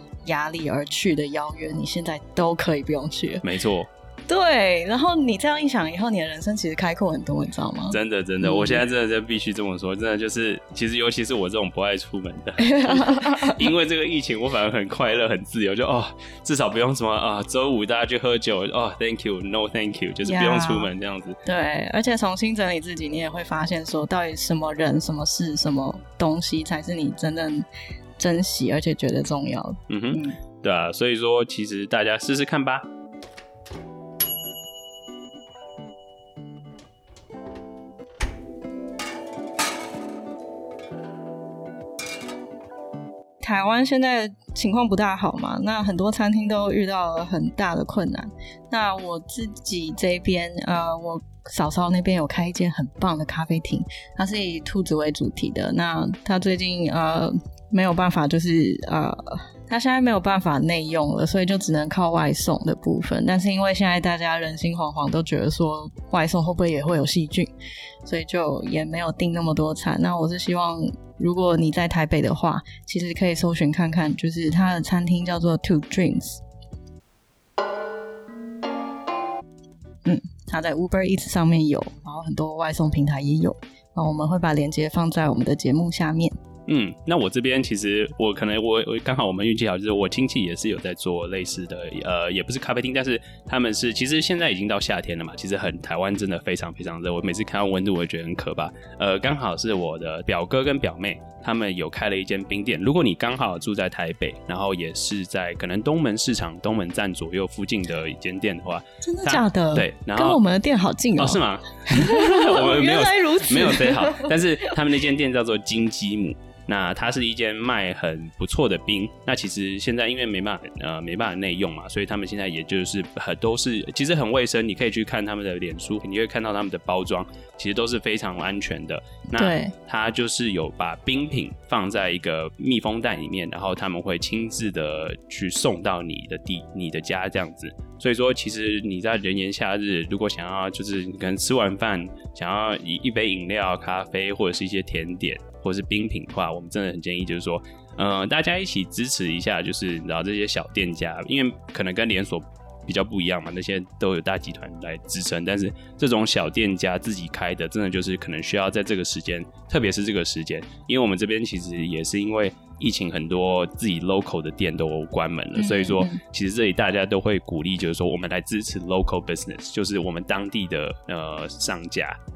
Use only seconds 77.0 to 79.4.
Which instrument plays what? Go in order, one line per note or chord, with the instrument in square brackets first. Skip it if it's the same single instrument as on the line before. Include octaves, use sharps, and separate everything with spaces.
[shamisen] G#3 D5 B5 [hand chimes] F6 F#6
[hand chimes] A4 D#5
A#3
[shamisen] A#3 C#4 F5 [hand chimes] G#5 A5 D6
[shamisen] E3 F4 [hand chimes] C#5 F#5 G5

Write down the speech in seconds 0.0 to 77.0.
压力而去的邀约，你现在都可以不用去。没错。对，然后你这样一想，以后你的人生其实开阔很多，你知道吗？真的，真的，我现在真的就必须这么说，真的就是，其实尤其是我这种不爱出门的，因为这个疫情，我反而很快乐、很自由，就哦，至少不用什么啊，周五大家去喝酒哦，Thank you，No Thank you，就是不用出门这样子。对，而且重新整理自己，你也会发现说，到底什么人、什么事、什么东西才是你真正珍惜而且觉得重要的。嗯哼，对啊，所以说其实大家试试看吧。台湾现在情况不大好嘛，那很多餐厅都遇到了很大的困难。那我自己这边，呃，我嫂嫂那边有开一间很棒的咖啡厅，它是以兔子为主题的。那他最近呃没有办法，就是呃。他现在没有办法内用了，所以就只能靠外送的部分。但是因为现在大家人心惶惶，都觉得说外送会不会也会有细菌，所以就也没有订那么多餐。那我是希望，如果你在台北的话，其实可以搜寻看看，就是他的餐厅叫做 Two Dreams，